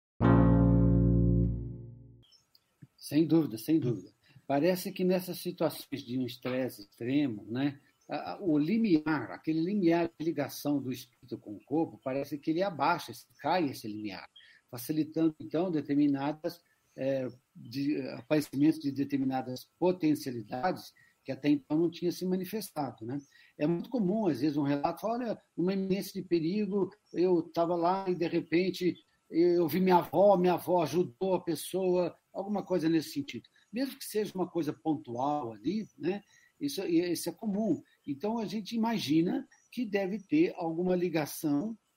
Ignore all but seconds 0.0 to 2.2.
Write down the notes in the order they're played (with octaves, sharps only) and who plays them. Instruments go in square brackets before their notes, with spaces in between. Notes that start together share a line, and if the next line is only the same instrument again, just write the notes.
[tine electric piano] A#1 A#2 C#3 F3